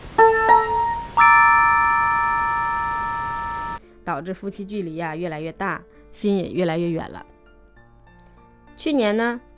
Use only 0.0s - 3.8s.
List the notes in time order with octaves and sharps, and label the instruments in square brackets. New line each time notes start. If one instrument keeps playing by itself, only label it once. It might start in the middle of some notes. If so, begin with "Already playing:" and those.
[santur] A4
A#5
[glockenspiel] A#5 D6 E6 A6 D7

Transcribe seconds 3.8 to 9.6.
导致夫妻距离呀越来越大。心也越来越远了。去年呢，